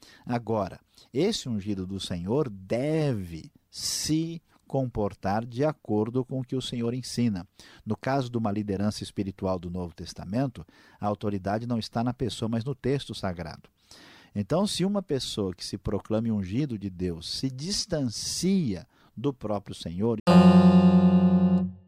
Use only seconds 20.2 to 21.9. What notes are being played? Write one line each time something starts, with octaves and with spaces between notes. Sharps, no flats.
F#2 F3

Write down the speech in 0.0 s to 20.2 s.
Agora, esse ungido do Senhor deve se comportar de acordo com o que o Senhor ensina. No caso de uma liderança espiritual do Novo Testamento, a autoridade não está na pessoa, mas no texto sagrado. Então, se uma pessoa que se proclame ungido de Deus se distancia do próprio Senhor,